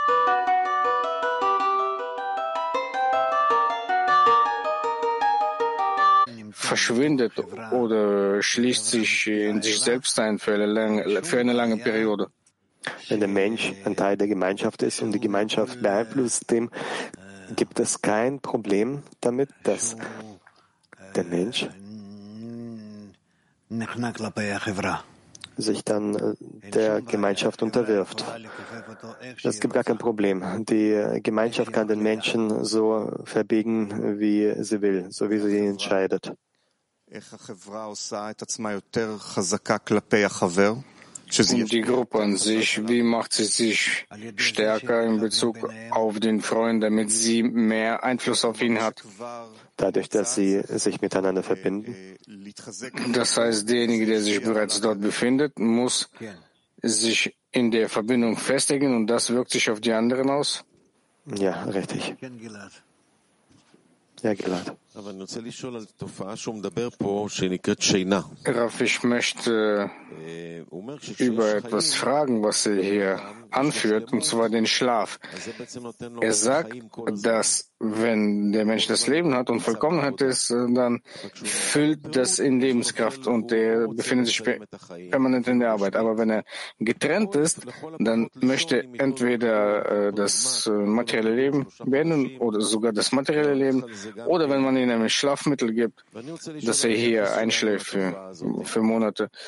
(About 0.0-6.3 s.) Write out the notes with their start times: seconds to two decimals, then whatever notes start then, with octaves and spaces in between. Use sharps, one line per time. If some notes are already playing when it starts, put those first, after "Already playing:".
Already playing: D5
0.08 B4
0.27 F#4
0.47 F#4
0.65 D5
0.84 B4
1.04 E5
1.22 B4
1.41 G4
1.60 G4
1.79 E5
1.99 B4
2.18 G5
2.37 E5
2.55 B5
2.74 C5
2.94 G5
3.13 E5
3.32 D5
3.50 A#4
3.70 F5
3.89 F#4
4.08 D5
4.26 A#4
4.45 G#5
4.64 D#5
4.84 A#4
5.03 A#4
5.21 G#5
5.41 D#5
5.60 A#4
5.79 G4
5.97 D5